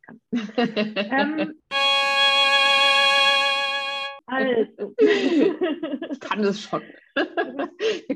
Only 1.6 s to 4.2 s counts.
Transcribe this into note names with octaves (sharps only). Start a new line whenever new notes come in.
C#5 G#5